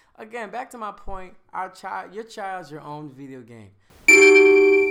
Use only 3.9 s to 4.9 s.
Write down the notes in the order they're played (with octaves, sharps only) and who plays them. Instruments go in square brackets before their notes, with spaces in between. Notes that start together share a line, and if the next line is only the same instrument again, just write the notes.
[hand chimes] D#4 F#4 G4 [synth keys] D7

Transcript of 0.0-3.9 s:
Again, back to my point. Our child, your child's your own video game.